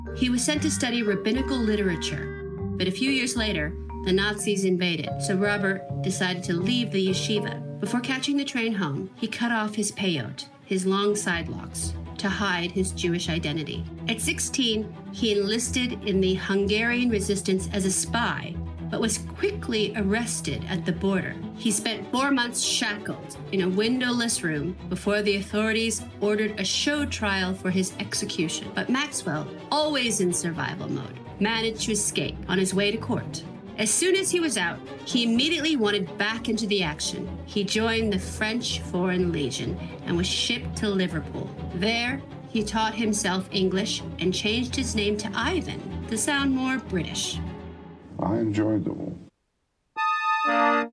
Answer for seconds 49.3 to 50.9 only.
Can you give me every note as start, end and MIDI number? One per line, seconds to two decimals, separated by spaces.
49.97 50.82 81
49.97 50.82 87
50.47 50.81 58
50.47 50.81 62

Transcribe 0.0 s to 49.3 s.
he was sent to study rabbinical literature. But a few years later, the Nazis invaded, so Robert decided to leave the yeshiva. Before catching the train home, he cut off his peyot, his long side locks, to hide his Jewish identity. At 16, he enlisted in the Hungarian resistance as a spy, but was quickly arrested at the border. He spent four months shackled in a windowless room before the authorities ordered a show trial for his execution. But Maxwell, always in survival mode, managed to escape on his way to court. As soon as he was out, he immediately wanted back into the action. He joined the French Foreign Legion and was shipped to Liverpool. There, he taught himself English and changed his name to Ivan to sound more British. I enjoyed the war.